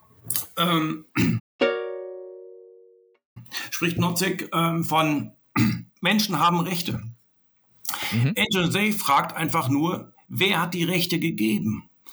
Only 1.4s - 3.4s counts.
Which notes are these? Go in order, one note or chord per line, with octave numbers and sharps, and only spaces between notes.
F#4 A#4 C#5 D5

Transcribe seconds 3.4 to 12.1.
spricht Nozick ähm, von Menschen haben Rechte. Mhm. Angel Say fragt einfach nur, wer hat die Rechte gegeben?